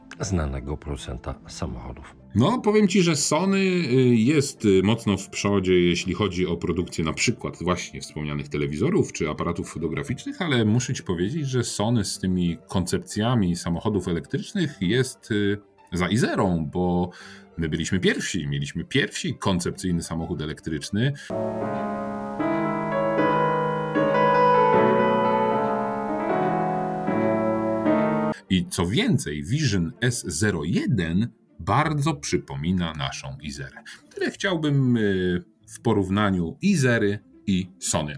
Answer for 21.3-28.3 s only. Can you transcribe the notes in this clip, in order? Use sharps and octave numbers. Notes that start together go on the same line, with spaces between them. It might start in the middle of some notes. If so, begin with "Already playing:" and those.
Already playing: A2 F#3 A3 D#4
C#3 G#3
D#3 G#3 E4
E4
C#5
D#3 G#3 B4
D#3 G#3 C#5
B4
B4
A4
B2 F#3 A3 B4
B4
A4
C#3 G#3
D#4
E4
C#3 E3 G#3 F#4
A2 F#3 A3 E4
D#3 A3 D#4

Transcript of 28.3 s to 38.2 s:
i co więcej, Vision S01 bardzo przypomina naszą Izerę. Tyle chciałbym w porównaniu Izery i Sony.